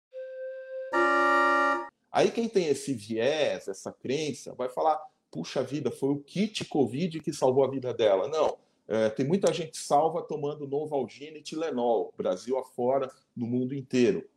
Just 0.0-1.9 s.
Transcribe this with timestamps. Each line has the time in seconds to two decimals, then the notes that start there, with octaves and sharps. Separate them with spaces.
0.12 C5
0.93 C#4 F4 D5 A#5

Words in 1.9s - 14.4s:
Aí quem tem esse viés, essa crença, vai falar: puxa vida, foi o kit Covid que salvou a vida dela. Não, é, tem muita gente salva tomando Novalgina e Tilenol, Brasil afora, no mundo inteiro.